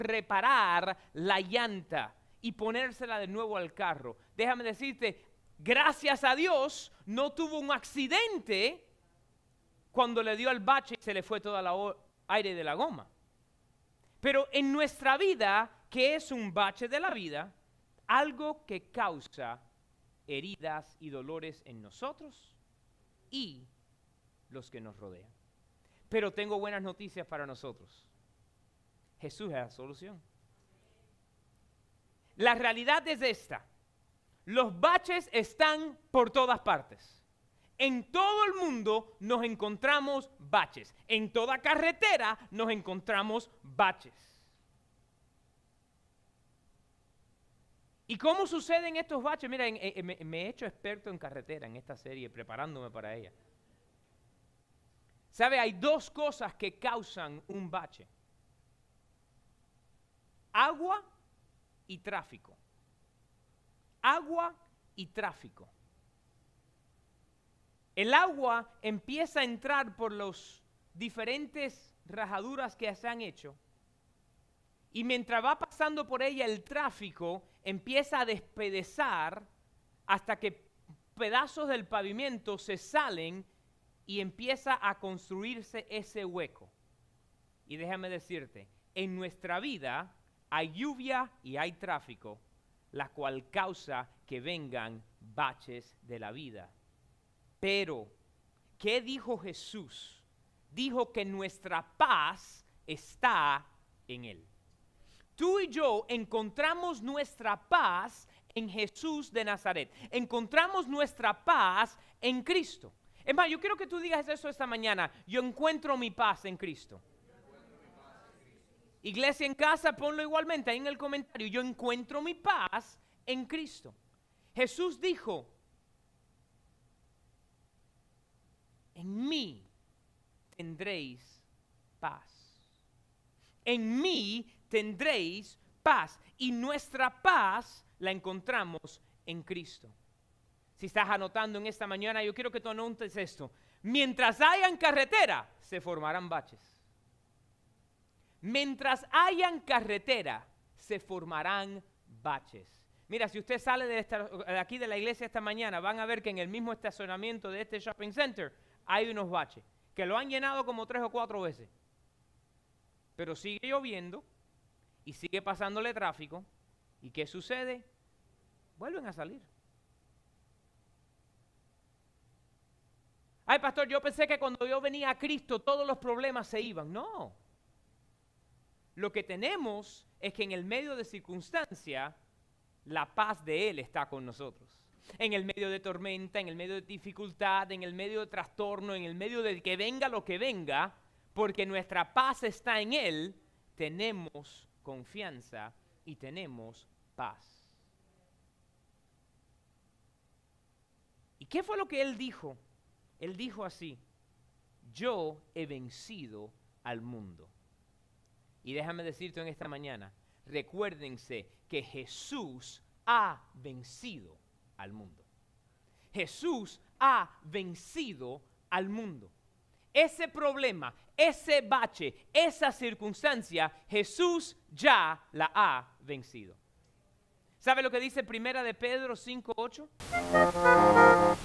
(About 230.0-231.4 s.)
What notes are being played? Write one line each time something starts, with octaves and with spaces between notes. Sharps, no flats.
F2 F5
F3 D#5
F3
B4
G#2
F3 A#4
G#2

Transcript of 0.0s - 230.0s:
reparar la llanta y ponérsela de nuevo al carro. Déjame decirte, gracias a Dios no tuvo un accidente cuando le dio el bache y se le fue todo el aire de la goma. Pero en nuestra vida, que es un bache de la vida, algo que causa heridas y dolores en nosotros y los que nos rodean. Pero tengo buenas noticias para nosotros. Jesús es la solución. La realidad es esta. Los baches están por todas partes. En todo el mundo nos encontramos baches. En toda carretera nos encontramos baches. ¿Y cómo suceden estos baches? Mira, me he hecho experto en carretera en esta serie, preparándome para ella. ¿Sabe? Hay dos cosas que causan un bache. Agua y tráfico. Agua y tráfico. El agua empieza a entrar por las diferentes rajaduras que se han hecho y mientras va pasando por ella el tráfico empieza a despedezar hasta que pedazos del pavimento se salen y empieza a construirse ese hueco. Y déjame decirte, en nuestra vida hay lluvia y hay tráfico, la cual causa que vengan baches de la vida. Pero, ¿qué dijo Jesús? Dijo que nuestra paz está en Él. Tú y yo encontramos nuestra paz en Jesús de Nazaret. Encontramos nuestra paz en Cristo. Es más, yo quiero que tú digas eso esta mañana. Yo encuentro mi paz en Cristo. Iglesia en casa, ponlo igualmente ahí en el comentario. Yo encuentro mi paz en Cristo. Jesús dijo, en mí tendréis paz. En mí tendréis paz. Y nuestra paz la encontramos en Cristo. Si estás anotando en esta mañana, yo quiero que tú anotes esto. Mientras hayan carretera, se formarán baches. Mientras hayan carretera, se formarán baches. Mira, si usted sale de, aquí de la iglesia esta mañana, van a ver que en el mismo estacionamiento de este shopping center hay unos baches, que lo han llenado como tres o cuatro veces. Pero sigue lloviendo y sigue pasándole tráfico. ¿Y qué sucede? Vuelven a salir. Ay, pastor, yo pensé que cuando yo venía a Cristo todos los problemas se iban. No. Lo que tenemos es que en el medio de circunstancia, la paz de Él está con nosotros en el medio de tormenta, en el medio de dificultad, en el medio de trastorno, en el medio de que venga lo que venga, porque nuestra paz está en Él, tenemos confianza y tenemos paz. ¿Y qué fue lo que Él dijo? Él dijo así, yo he vencido al mundo. Y déjame decirte en esta mañana, recuérdense que Jesús ha vencido al mundo. Jesús ha vencido al mundo. Ese problema, ese bache, esa circunstancia, Jesús ya la ha vencido. ¿Sabe lo que dice Primera de Pedro 5.8?